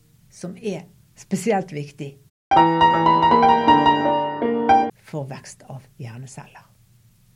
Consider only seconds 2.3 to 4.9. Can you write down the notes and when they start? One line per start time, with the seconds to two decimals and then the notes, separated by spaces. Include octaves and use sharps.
2.51 G5
2.56 E3 A#5
2.81 A#5
2.94 E3
3.06 B5
3.22 A#5
3.31 A#3 B5
3.43 G5
3.49 A#5
3.67 D3 A#5
3.86 A#5
4.05 D4
4.42 A#3
4.69 G5